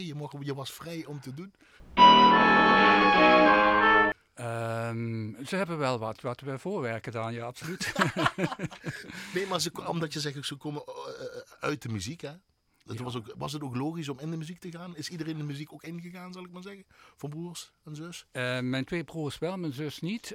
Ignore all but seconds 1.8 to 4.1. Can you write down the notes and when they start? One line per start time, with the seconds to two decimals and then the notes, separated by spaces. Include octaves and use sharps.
1.98 D#2 G3 B5
2.32 A4 G#5 C#6
2.76 G2 G#3
3.14 F#3 D#4
3.45 G#2 C5
3.81 A4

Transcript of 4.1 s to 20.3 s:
Um, ze hebben wel wat, wat we voorwerken dan, ja, absoluut. nee, maar ze, omdat je zegt, ze komen uh, uit de muziek, hè? Ja. was, ook, was het ook logisch om in de muziek te gaan? Is iedereen in de muziek ook ingegaan, zal ik maar zeggen? Van broers en zus? Uh, mijn twee broers wel, mijn zus niet.